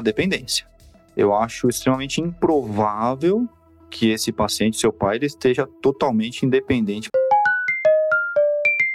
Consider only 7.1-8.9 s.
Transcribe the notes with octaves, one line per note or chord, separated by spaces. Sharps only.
C5
G#5
F#6
C7
D#5
F6
D5
D7
C7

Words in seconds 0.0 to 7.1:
dependência. Eu acho extremamente improvável que esse paciente, seu pai, ele esteja totalmente independente